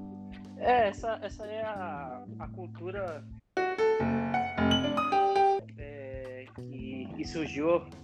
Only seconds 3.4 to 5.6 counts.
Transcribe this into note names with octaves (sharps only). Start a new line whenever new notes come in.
F#4
A4
F#1
F#5
F1
F#7
D4
D#6
G4
G4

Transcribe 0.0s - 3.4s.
É, essa, essa é a, a cultura